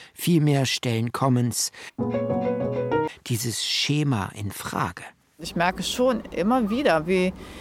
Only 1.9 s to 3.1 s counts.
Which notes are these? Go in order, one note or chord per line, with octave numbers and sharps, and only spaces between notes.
A#2 G#3 B3
C#5
A#2 F#3 B3 C#5
B4
B2 G#3 B3 C#5
B4
D#3 A#4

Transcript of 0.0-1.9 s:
Vielmehr stellen Commons